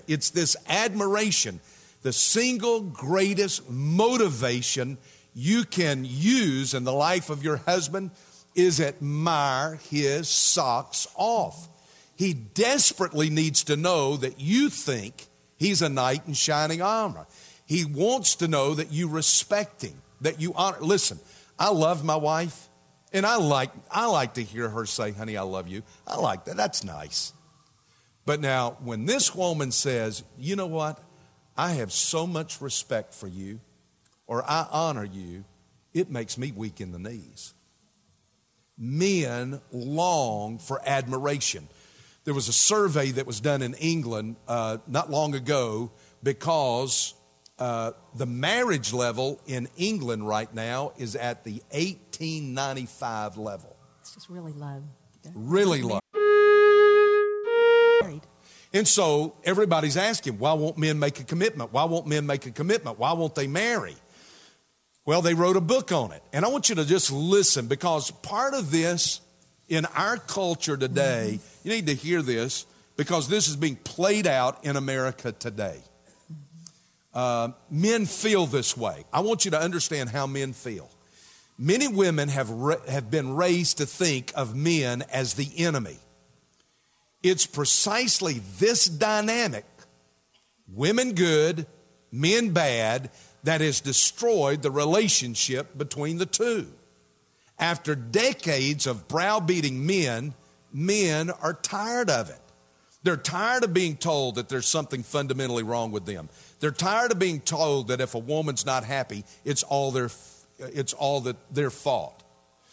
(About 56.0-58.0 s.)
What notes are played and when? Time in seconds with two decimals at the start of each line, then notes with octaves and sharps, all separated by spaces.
56.18 G#4
57.50 A#4